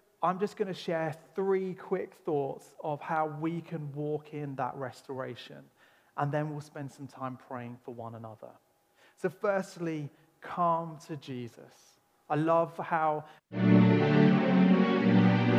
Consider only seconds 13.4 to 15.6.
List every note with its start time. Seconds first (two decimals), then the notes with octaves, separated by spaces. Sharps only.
13.50 A#2 F#3 A3 D4
13.86 D3 F#3 A3 D4 G4
14.22 C#3 F#3 A3 C4
14.59 G3 A#3 C#4 F#4
14.96 A#2 F#3 B3 D4 G4